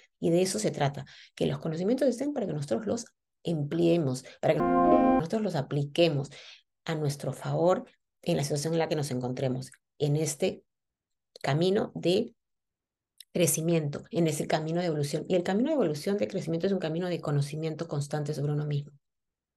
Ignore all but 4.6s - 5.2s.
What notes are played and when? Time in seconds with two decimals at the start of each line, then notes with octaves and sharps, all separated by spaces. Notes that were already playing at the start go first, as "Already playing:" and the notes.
Already playing: F3 A#3 C4 F4
4.84 D#4
4.91 C4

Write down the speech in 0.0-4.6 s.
Y de eso se trata, que los conocimientos estén para que nosotros los empleemos, para que